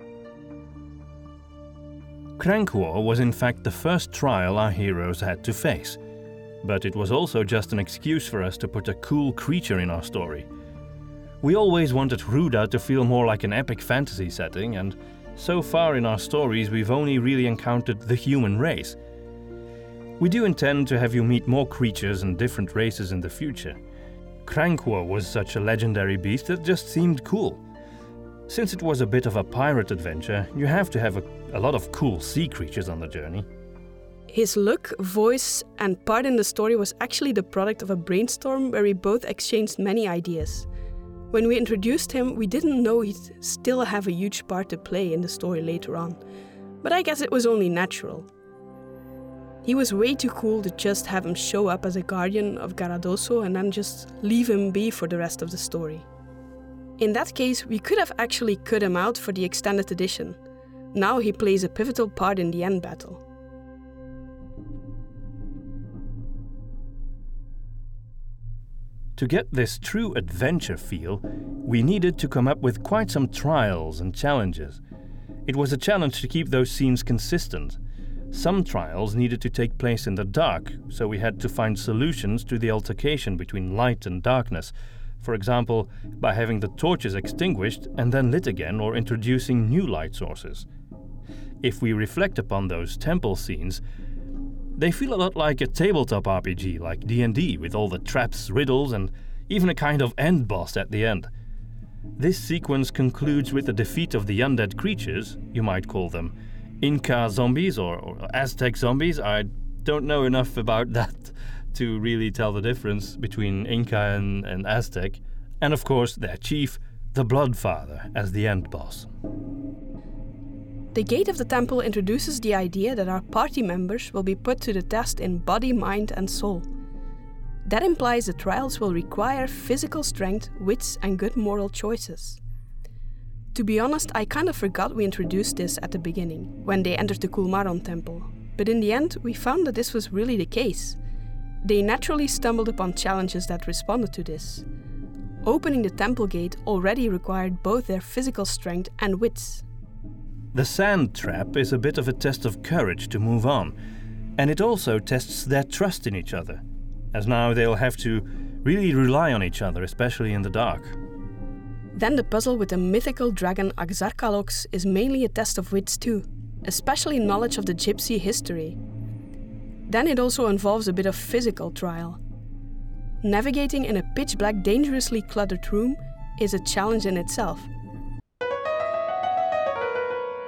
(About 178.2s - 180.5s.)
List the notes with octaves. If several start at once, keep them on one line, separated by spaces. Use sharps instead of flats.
B4
C#5
D#5
E5
E5
F#5
F#5
E5
D#5
C#5
A#4
B4
B4
B4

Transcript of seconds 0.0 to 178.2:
Crank War was in fact the first trial our heroes had to face, but it was also just an excuse for us to put a cool creature in our story. We always wanted Hruda to feel more like an epic fantasy setting, and so far in our stories, we've only really encountered the human race. We do intend to have you meet more creatures and different races in the future. Krankwo was such a legendary beast that just seemed cool. Since it was a bit of a pirate adventure, you have to have a, a lot of cool sea creatures on the journey. His look, voice, and part in the story was actually the product of a brainstorm where we both exchanged many ideas. When we introduced him, we didn't know he'd still have a huge part to play in the story later on, but I guess it was only natural. He was way too cool to just have him show up as a guardian of Garadoso and then just leave him be for the rest of the story. In that case, we could have actually cut him out for the extended edition. Now he plays a pivotal part in the end battle. To get this true adventure feel, we needed to come up with quite some trials and challenges. It was a challenge to keep those scenes consistent. Some trials needed to take place in the dark, so we had to find solutions to the altercation between light and darkness. For example, by having the torches extinguished and then lit again or introducing new light sources. If we reflect upon those temple scenes, they feel a lot like a tabletop RPG like D&D with all the traps, riddles and even a kind of end boss at the end. This sequence concludes with the defeat of the undead creatures, you might call them Inca zombies or, or Aztec zombies. I don't know enough about that to really tell the difference between Inca and, and Aztec. And of course, their chief, the Bloodfather, as the end boss. The gate of the temple introduces the idea that our party members will be put to the test in body, mind, and soul. That implies the trials will require physical strength, wits, and good moral choices. To be honest, I kind of forgot we introduced this at the beginning, when they entered the Kulmaron temple, but in the end, we found that this was really the case. They naturally stumbled upon challenges that responded to this. Opening the temple gate already required both their physical strength and wits. The sand trap is a bit of a test of courage to move on, and it also tests their trust in each other, as now they'll have to really rely on each other, especially in the dark. Then the puzzle with the mythical dragon Axarkalox is mainly a test of wits too, especially knowledge of the gypsy history. Then it also involves a bit of physical trial. Navigating in a pitch black, dangerously cluttered room is a challenge in itself.